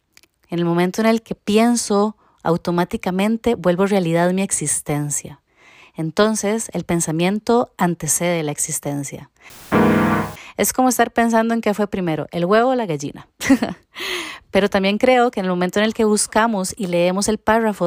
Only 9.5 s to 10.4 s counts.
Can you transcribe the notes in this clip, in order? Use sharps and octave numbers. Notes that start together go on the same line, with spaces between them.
D2 G#2 D3 E3 G#3 A#3